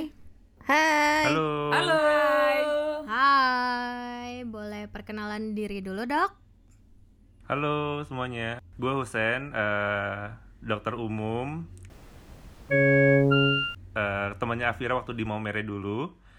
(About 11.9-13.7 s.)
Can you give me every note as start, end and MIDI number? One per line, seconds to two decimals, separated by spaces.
12.71 13.59 49
12.71 13.19 73
13.32 13.72 89